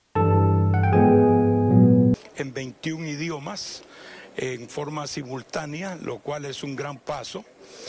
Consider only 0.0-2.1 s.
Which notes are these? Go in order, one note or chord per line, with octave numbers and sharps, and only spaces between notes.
G2 E3 G3 A4 A5
F#5
G5
G#2 F3 G#3 B3 G#4 G#5
A#2 F#3 B3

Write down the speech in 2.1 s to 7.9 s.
en 21 idiomas en forma simultánea, lo cual es un gran paso